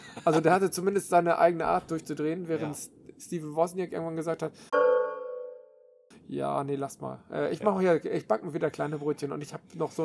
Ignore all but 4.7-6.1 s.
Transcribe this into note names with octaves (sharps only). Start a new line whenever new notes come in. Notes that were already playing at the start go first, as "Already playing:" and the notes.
A4 B4 C5 D5 A5 C#6